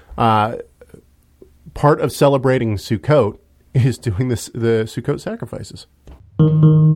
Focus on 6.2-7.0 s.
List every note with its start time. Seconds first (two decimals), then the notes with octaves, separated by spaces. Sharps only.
6.40 D#3
6.63 D#3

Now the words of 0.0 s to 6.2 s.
uh, part of celebrating Sukkot is doing this the Sukkot sacrifices.